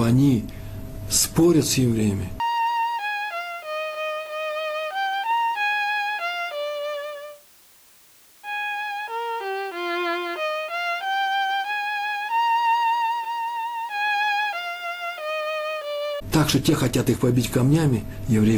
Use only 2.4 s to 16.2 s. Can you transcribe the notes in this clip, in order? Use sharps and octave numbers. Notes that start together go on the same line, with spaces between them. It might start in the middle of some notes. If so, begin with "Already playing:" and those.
Already playing: A#5
G#5
F5
D#5
D#5
D#5
G5
A#5
G#5
F5
D5
G#5
A#4
G4
F4
D#5
F5
G5
G#5
A#5
A#5
G#5
F5
D#5
D5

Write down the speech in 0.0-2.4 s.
они спорят с евреями,